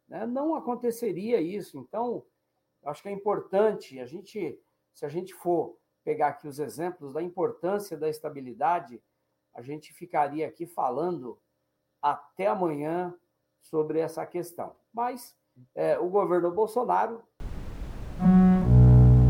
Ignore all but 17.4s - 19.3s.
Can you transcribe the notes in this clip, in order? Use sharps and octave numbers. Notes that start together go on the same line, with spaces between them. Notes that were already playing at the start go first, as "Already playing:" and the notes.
F#3
B1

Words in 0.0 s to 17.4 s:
Né? Não aconteceria isso. Então, acho que é importante a gente, se a gente for pegar aqui os exemplos da importância da estabilidade, a gente ficaria aqui falando até amanhã sobre essa questão. Mas é, o governo Bolsonaro,